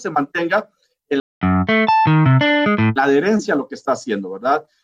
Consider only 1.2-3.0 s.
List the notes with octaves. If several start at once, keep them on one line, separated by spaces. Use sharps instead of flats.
F#2
A3
A5
D#3
C3
D4
G#3
A2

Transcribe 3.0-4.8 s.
la adherencia a lo que está haciendo, ¿verdad?